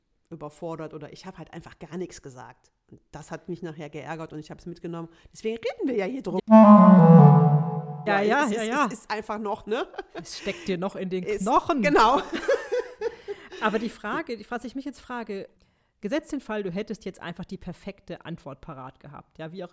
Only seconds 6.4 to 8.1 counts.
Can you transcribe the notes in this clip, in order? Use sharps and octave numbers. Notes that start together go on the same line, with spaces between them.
A3
G#3
F#3
E3
D3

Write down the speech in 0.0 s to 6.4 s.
überfordert oder ich habe halt einfach gar nichts gesagt. Und das hat mich nachher geärgert und ich habe es mitgenommen. Deswegen reden wir ja hier drüber.